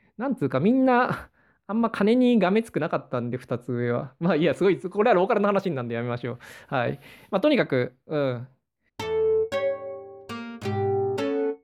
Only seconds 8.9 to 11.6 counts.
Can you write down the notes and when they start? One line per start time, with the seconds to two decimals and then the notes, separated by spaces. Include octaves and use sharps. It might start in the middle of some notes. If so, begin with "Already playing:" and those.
9.00 E2 A4
9.52 G4 C#5
10.29 A#3
10.61 G#2 B2 G4
11.18 B3 C#4 A4